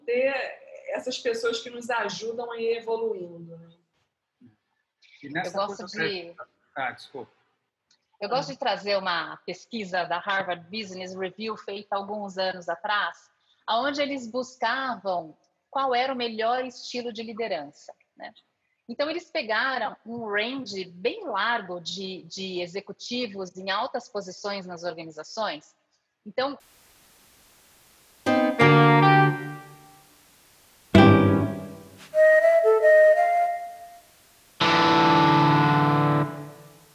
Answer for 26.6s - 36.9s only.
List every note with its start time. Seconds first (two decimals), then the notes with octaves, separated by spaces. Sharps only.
28.26 B3 C4 D#4
28.60 D2 D3 A#3 F#4
29.03 G4
30.95 G#1 G2 C#4 E4 G4
32.15 D#5
32.41 E5
32.64 A4
32.82 D#5
33.16 F5
34.61 D3 E3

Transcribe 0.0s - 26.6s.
ter essas pessoas que nos ajudam a ir evoluindo. Né? Eu gosto de. Ah, desculpa. Eu gosto de trazer uma pesquisa da Harvard Business Review feita alguns anos atrás, onde eles buscavam qual era o melhor estilo de liderança. Né? Então, eles pegaram um range bem largo de, de executivos em altas posições nas organizações. Então,